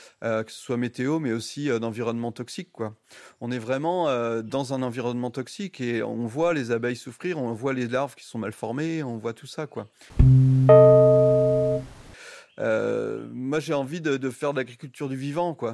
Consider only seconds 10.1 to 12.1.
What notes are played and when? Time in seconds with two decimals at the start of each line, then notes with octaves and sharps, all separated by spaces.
10.19 C3
10.69 A4 D#5